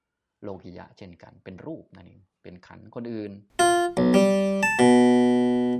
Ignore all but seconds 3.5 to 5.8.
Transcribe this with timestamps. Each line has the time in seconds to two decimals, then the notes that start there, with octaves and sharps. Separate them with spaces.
3.59 F4
3.97 B1
4.14 G3
4.63 A5
4.79 B2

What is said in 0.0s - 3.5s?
โลกิยะเช่นกัน เป็นรูปนั่นเองเป็นขันคนอื่น